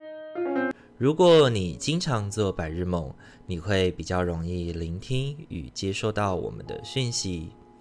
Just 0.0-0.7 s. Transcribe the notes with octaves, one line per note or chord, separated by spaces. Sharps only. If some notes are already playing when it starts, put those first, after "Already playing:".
Already playing: D#4
F4
C#4
C4